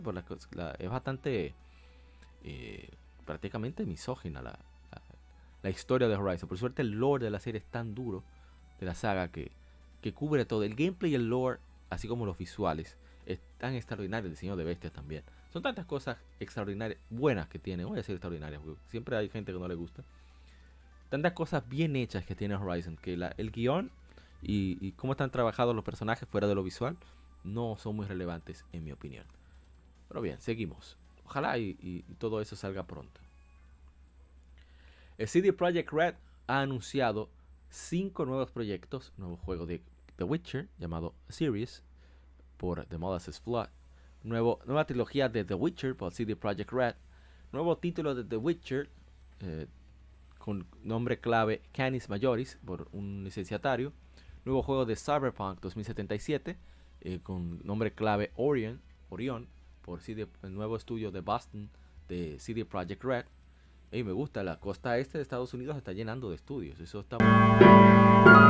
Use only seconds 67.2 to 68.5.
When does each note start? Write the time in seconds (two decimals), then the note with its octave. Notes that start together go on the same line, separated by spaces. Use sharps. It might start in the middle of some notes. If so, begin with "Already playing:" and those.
Already playing: A2 G3 G6
67.61 A2 G3
68.25 A2 G3 F6
68.35 D#6